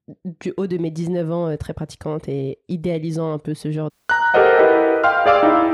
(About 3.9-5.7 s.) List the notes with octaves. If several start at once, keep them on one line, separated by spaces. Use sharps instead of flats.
A#5 F#6
G4 A4 A#4 C5 D#5 F#5
E4 G4 A#4 B4 D#5 F#5
F5 G5 C6 F6
G#4 D5 F5 D6 E6
D#4 E4